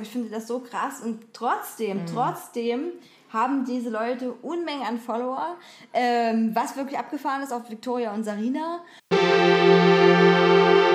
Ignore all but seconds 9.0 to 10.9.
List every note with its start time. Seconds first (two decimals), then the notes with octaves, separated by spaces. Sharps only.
9.11 F3 G4 A4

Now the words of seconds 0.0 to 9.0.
Ich finde das so krass und trotzdem, trotzdem haben diese Leute Unmengen an Follower, ähm, was wirklich abgefahren ist auf Victoria und Sarina